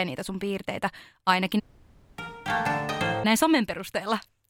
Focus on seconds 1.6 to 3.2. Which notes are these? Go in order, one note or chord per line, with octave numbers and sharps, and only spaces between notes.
A#4
A3 A#3 G4
D3 D4
D#5 G5
A2 A#3 C5